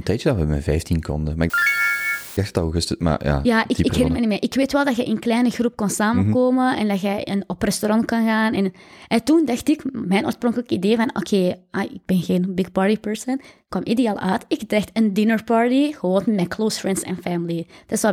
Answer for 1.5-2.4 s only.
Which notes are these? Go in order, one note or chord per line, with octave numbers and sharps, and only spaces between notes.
F6 G#6 A6 C#7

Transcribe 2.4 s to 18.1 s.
dacht dat augustus, maar ja. Ja, ik, ik herinner me niet meer. Ik weet wel dat je in kleine groep kon samenkomen en dat je een, op restaurant kan gaan. En, en toen dacht ik, mijn oorspronkelijke idee van, oké, ah, ik ben geen big party person, kwam ideaal uit. Ik dacht een dinner party, gewoon met mijn close friends en family. Dat is wat